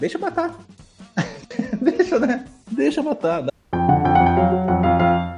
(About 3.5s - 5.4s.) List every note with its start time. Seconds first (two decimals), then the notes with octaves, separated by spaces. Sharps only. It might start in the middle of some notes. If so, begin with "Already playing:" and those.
3.73 F2 G5
3.89 D3 F#5
4.05 F2 G5
4.15 F#5
4.20 F2
4.26 G5
4.37 F#3 F5
4.52 F#3
4.68 F2 F#5
4.83 F2 F5
5.00 F2 F5